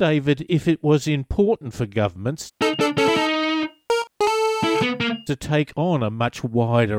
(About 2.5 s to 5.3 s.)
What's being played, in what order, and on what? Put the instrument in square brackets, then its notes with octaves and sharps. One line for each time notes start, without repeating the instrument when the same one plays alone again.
[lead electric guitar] D#4 [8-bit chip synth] A4
[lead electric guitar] D4 [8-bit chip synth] A4
[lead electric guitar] C#4 [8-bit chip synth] A4
[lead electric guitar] E4
D#4
[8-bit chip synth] A#4
G#4
A4
[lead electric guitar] E4
B3
A#3